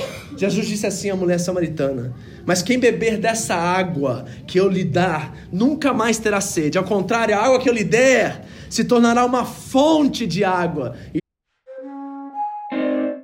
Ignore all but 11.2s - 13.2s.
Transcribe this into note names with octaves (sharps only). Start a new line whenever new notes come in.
C5
C#4
G#5
C4 D#4 D5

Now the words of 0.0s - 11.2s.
Jesus disse assim à mulher samaritana: Mas quem beber dessa água que eu lhe dar, nunca mais terá sede. Ao contrário, a água que eu lhe der se tornará uma fonte de água e